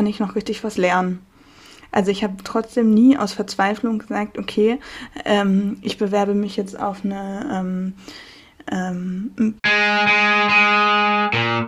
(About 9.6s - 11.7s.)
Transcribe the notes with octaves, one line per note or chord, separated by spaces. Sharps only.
G#3
G#3
G#3
A#2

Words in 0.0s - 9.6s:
ich noch richtig was lernen. Also ich habe trotzdem nie aus Verzweiflung gesagt, okay, ähm, ich bewerbe mich jetzt auf eine ähm, ähm,